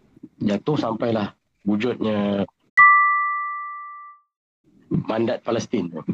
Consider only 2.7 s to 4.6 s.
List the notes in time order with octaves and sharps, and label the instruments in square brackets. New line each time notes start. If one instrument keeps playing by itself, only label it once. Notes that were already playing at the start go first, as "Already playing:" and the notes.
[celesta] D6 B6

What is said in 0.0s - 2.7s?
jatuh sampailah wujudnya